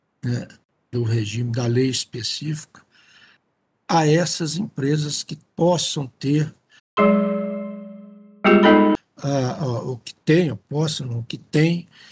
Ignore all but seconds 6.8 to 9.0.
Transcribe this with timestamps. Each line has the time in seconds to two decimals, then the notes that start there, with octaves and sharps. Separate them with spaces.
6.97 F#3 G#3 G#4 C6
8.44 G3 G#3 B3 F4 G4 G#4
8.63 G#3 B3 D#4 A4 D#5 B5